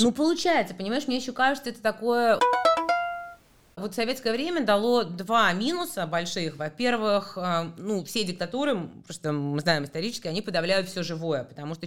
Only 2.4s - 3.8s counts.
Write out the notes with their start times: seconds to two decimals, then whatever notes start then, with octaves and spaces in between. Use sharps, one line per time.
2.41 B4
2.53 F#5
2.65 E5
2.77 E4
2.89 F5